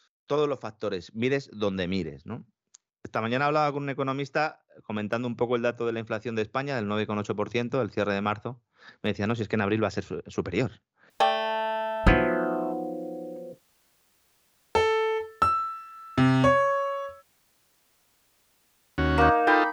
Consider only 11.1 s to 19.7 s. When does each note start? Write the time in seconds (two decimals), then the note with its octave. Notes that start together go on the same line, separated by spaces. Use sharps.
11.20 A3 D5 G5
12.06 F3 F#3 B3 D#4
14.75 A4
15.42 E6
16.18 C3
16.44 C#5
18.98 D#2 C#4 F#4
19.18 A#3 D#4
19.47 D#4 F4 A4 G5 B5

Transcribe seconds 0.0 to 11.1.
Todos los factores, mires donde mires, ¿no? Esta mañana hablaba con un economista comentando un poco el dato de la inflación de España, del 9,8%, del cierre de marzo. Me decía, no, si es que en abril va a ser superior.